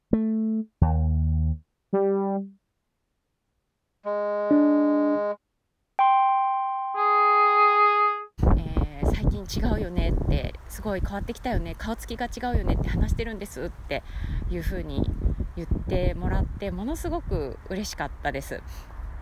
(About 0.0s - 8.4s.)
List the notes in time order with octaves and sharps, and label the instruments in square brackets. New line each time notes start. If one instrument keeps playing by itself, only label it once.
[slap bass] A3
D#2
[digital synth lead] G3
[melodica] G#3
[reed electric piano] D4
[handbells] G5 C6
[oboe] G#4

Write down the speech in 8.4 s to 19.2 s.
えー最近違うよねってすごい変わってきたよね顔つきが違うよねって話してるんですっていう風に言ってもらってものすごく嬉しかったです。